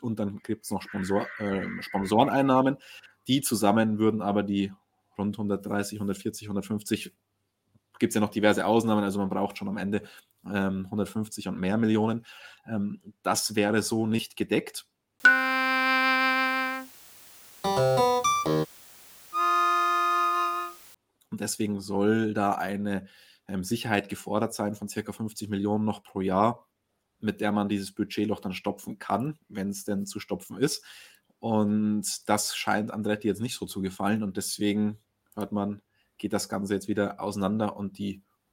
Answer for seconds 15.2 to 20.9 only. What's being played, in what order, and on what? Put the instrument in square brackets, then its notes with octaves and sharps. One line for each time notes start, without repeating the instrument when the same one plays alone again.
[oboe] C4 [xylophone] F#6
[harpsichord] G3
C3
B3
D6
D#2
[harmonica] F4 D#6